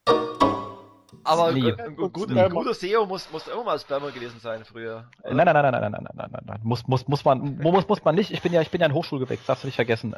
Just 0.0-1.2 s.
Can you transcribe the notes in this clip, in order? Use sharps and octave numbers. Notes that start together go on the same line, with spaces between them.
D#4 F#4 A#4 D5 D#5
G#2 G3 C#4 D#4 B5 C#6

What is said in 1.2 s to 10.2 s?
Aber Nie. ein, ein, gut, ein guter SEO muss, muss immer mal Spammer gewesen sein früher. Nein, nein, nein, nein, nein, nein, nein, nein, nein, nein. Muss, muss, muss man, muss, muss man nicht. Ich bin ja, ich bin ja ein Hochschulgewächs, darfst du nicht vergessen.